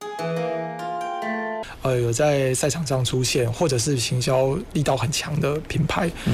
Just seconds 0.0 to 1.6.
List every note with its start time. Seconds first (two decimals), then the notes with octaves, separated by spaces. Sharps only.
0.01 G#4
0.19 E3
0.36 A#3
0.79 F4
1.01 G5
1.22 A3